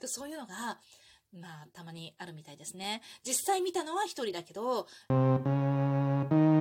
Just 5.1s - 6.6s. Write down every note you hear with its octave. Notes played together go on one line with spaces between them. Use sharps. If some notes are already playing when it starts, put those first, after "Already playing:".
Already playing: C3
C#3
D#3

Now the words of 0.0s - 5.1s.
で、そういうのが、まあ、たまにあるみたいですね。実際見たのは一人だけど、